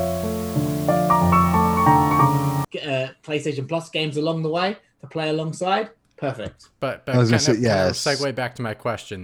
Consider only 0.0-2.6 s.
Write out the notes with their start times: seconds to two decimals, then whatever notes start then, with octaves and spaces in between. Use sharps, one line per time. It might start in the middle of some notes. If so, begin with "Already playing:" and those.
Already playing: F2 F3 C#5 E5 F5
0.23 A3
0.56 D3
0.88 F3 D5 F5
1.10 A#5 D6
1.21 F2
1.32 C#6 E6
1.54 A3 A5 C#6
1.77 C#6
1.86 D3 G5 A#5
2.11 C#6
2.19 C#3 A#5 D6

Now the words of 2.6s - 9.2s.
uh, PlayStation Plus games along the way to play alongside, perfect. But, but I was kind, gonna of, say, kind of segue back to my question